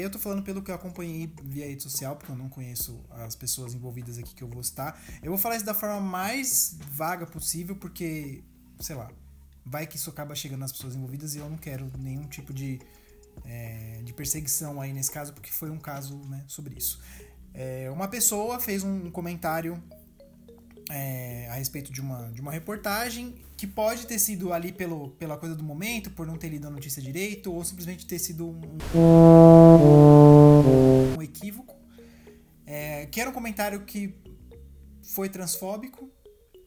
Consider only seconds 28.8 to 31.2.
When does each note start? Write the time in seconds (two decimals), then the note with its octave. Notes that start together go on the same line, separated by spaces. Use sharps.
28.95 E3
29.79 D3
30.63 C3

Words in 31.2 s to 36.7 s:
um equívoco. É, que era um comentário que foi transfóbico,